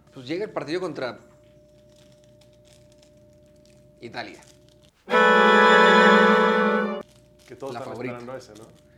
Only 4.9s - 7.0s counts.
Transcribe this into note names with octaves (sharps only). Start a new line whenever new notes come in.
F#3 G#3 A3 B4 D5 G#5 B5 A6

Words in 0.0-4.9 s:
Pues llega el partido contra Italia,